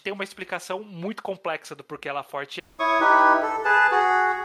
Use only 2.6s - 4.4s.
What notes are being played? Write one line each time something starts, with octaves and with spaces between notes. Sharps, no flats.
E4 C#5 C#6 D#6
D#4 E4 G4 B4
A4
G#4 B4 A5
F#4 G#4